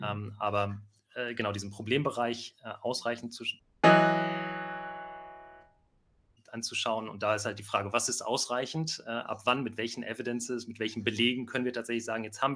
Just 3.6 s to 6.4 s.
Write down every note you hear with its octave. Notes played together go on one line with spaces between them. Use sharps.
E3 F#3 D#5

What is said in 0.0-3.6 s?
Ähm, aber äh, genau diesen Problembereich äh, ausreichend zu,